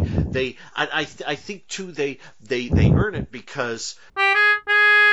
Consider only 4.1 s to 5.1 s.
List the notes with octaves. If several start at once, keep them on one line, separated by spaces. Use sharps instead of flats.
G4
G#4
G#4